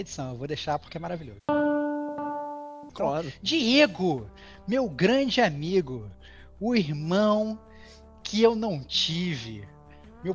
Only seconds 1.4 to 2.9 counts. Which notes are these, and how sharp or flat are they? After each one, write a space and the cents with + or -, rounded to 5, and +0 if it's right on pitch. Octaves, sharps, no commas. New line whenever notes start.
D4 +0
D4 -10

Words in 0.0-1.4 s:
edição. Eu vou deixar porque é maravilhoso.